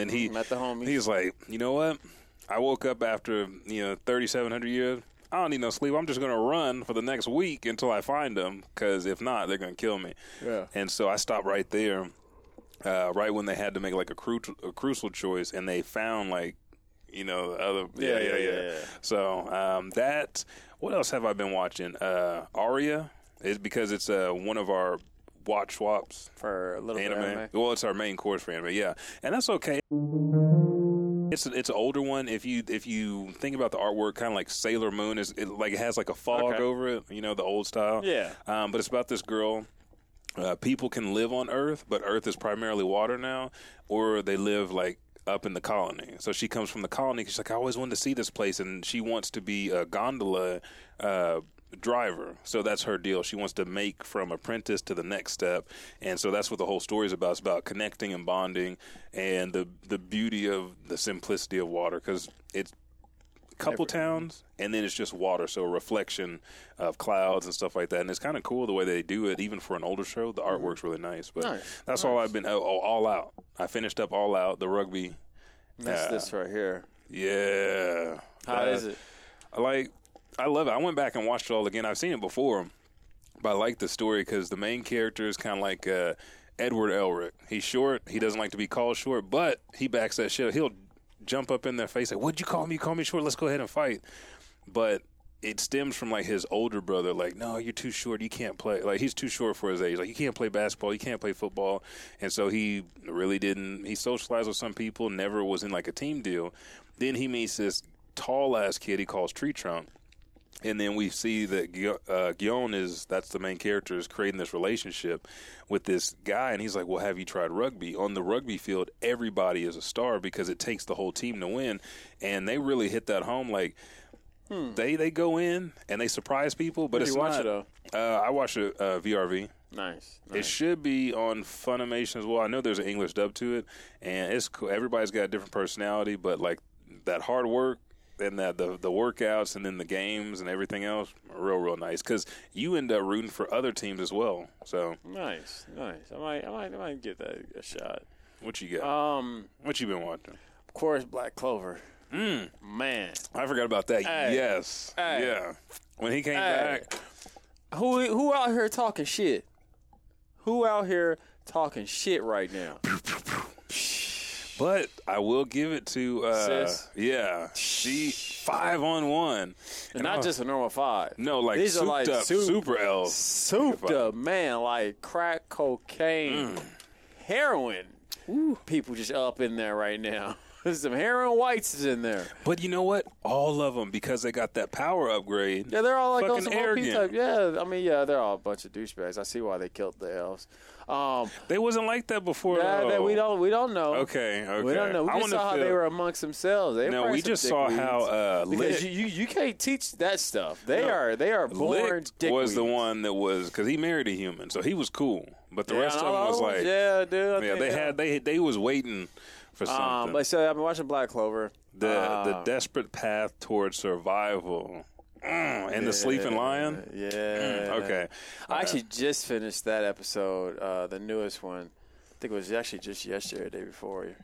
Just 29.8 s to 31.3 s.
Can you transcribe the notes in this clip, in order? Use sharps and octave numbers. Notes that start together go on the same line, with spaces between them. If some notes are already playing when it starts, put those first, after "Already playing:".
D3
D#3
D#3
F3